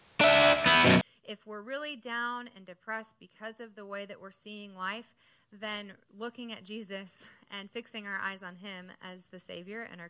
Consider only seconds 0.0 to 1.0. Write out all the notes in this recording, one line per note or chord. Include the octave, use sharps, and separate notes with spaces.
D4 E5
B3 E4
F#2 B2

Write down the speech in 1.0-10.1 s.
if we're really down and depressed because of the way that we're seeing life, then looking at Jesus and fixing our eyes on Him as the Savior and our